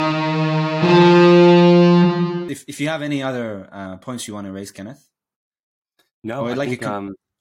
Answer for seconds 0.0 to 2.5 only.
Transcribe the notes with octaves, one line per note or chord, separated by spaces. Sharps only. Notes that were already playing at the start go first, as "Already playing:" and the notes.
Already playing: D#3
F3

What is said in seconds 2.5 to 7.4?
If if you have any other uh, points you want to raise, Kenneth, no, or I like think, a con- um,